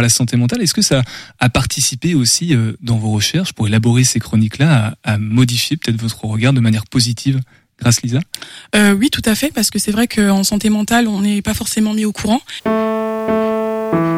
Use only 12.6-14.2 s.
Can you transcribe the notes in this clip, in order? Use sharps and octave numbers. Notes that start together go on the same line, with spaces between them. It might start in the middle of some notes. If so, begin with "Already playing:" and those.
A3
A3
E3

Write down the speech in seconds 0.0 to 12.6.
la santé mentale. Est-ce que ça a participé aussi dans vos recherches pour élaborer ces chroniques-là à modifier peut-être votre regard de manière positive? Lisa? Euh, oui, tout à fait, parce que c'est vrai qu'en santé mentale, on n'est pas forcément mis au courant,